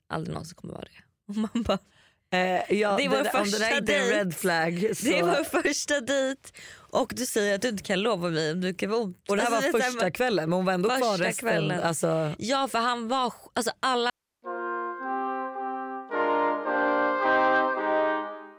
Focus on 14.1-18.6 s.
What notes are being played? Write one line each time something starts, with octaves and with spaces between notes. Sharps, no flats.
A#3 F4 C5
C4 G4
C4 G4
G#3 D4 F4 A#4
A#3 D4 G4 C5
C4 D#4 G4
G#3 D#4 G4